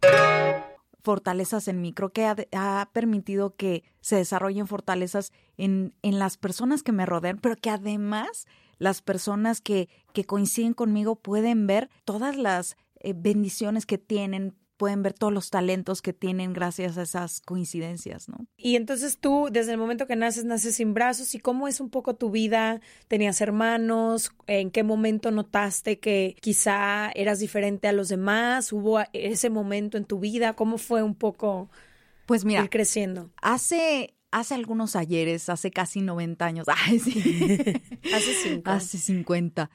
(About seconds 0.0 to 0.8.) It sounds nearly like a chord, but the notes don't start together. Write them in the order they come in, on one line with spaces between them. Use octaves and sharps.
F#3 D#3 G#4 D#4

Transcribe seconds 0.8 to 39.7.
fortalezas en mí, creo que ha, permitido que se desarrollen fortalezas en, en las personas que me rodean, pero que además las personas que, que coinciden conmigo pueden ver todas las eh, bendiciones que tienen, pueden ver todos los talentos que tienen gracias a esas coincidencias, ¿no? Y entonces tú, desde el momento que naces, naces sin brazos, ¿y cómo es un poco tu vida? ¿Tenías hermanos? ¿En qué momento notaste que quizá eras diferente a los demás? ¿Hubo ese momento en tu vida? ¿Cómo fue un poco pues mira, ir creciendo? Hace hace algunos ayeres, hace casi 90 años. Ay, sí. hace 50. Hace 50.